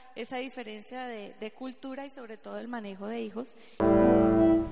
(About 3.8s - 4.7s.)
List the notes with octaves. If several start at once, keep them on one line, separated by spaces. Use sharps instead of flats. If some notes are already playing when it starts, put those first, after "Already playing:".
Already playing: A2 G3
B3
E4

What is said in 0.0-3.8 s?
esa diferencia de cultura y sobre todo el manejo de hijos